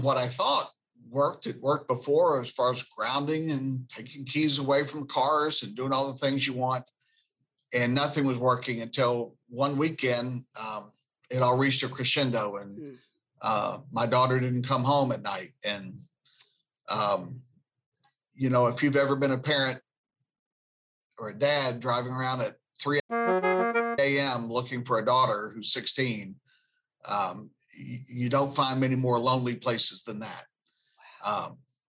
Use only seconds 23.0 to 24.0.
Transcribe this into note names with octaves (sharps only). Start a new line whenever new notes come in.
A#3
F#3
F#3 G#4
A#3
A#3 A#4